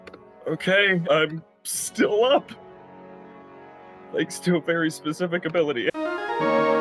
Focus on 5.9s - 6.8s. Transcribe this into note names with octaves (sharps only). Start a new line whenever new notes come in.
D#4
F4
G#4
A#4
D#3 A#3 C#4 C#5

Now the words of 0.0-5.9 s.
Okay, I'm still up. Thanks to a very specific ability.